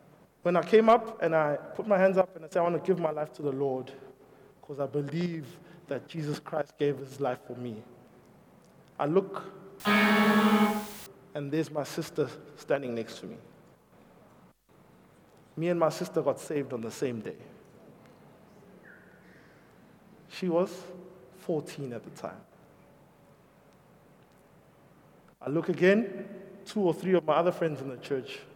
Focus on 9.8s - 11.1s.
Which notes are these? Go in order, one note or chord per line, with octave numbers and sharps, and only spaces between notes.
G#3 A3